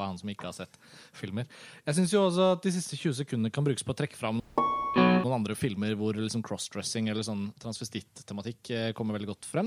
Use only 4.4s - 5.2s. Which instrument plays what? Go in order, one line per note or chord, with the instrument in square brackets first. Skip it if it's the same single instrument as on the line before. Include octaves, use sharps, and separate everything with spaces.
[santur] C#6
[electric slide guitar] B2 F#3